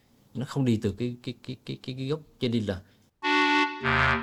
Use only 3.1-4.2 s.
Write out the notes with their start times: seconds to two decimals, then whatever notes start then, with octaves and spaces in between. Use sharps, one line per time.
3.23 D4 F#4
3.83 D#2 C3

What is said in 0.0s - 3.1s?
nó không đi từ cái cái cái cái cái, cái gốc cho nên là